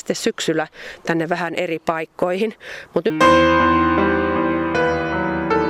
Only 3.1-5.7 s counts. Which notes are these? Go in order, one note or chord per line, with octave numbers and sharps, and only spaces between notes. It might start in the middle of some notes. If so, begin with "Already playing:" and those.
Already playing: D#3
E2 C5
E2
G3
E2
D#2 B4
F#3
D#3 A4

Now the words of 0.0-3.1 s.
sitten syksyllä tänne vähän eri paikkoihin. Mutta